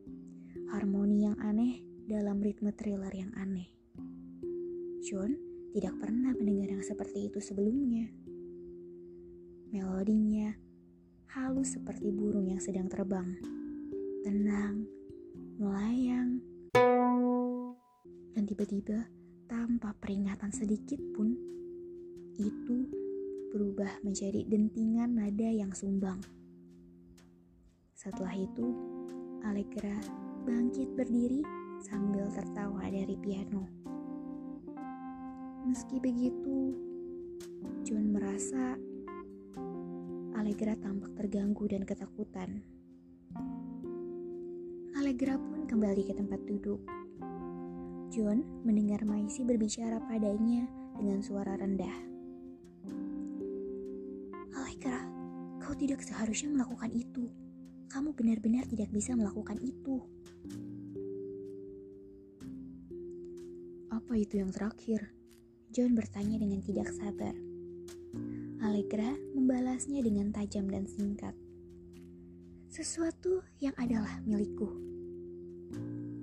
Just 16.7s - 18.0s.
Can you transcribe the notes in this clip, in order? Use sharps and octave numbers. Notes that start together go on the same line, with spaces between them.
B3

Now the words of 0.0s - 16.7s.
Harmoni yang aneh dalam ritme thriller yang aneh. John tidak pernah mendengar yang seperti itu sebelumnya. Melodinya halus seperti burung yang sedang terbang, tenang, melayang,